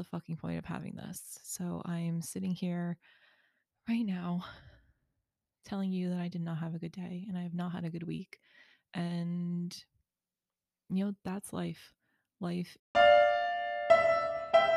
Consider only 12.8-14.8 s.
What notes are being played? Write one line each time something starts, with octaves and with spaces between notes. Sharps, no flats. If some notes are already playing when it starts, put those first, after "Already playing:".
D5 F5
E5
E5 G5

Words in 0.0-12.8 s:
fucking point of having this? So I'm sitting here right now telling you that I did not have a good day and I have not had a good week. And you know, that's life. Life